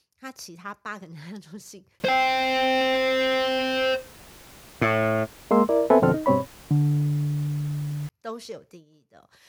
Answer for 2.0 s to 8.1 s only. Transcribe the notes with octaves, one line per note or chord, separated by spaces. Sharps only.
C5 G5
A2
G#3 A#3 C6 E6
E4 A#4 D5
B3 C4 A4 B4 E5 G#5
F2 B2 D3 C4 A4 F6
D#4
G2 B2 C4 C#5 B5
D3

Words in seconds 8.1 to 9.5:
都是有定义的，